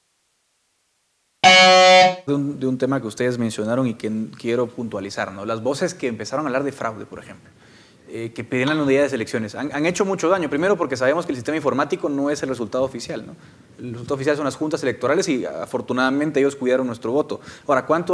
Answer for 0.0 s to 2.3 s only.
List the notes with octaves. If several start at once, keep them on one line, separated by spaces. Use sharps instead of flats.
C#5 F#5